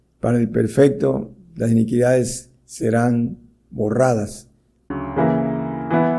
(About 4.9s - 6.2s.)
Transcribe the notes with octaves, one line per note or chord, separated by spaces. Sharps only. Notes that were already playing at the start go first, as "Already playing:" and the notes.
Already playing: D2 C#3 F#3
C#3 E3 A#3 E4 A#4
E3 B3 E4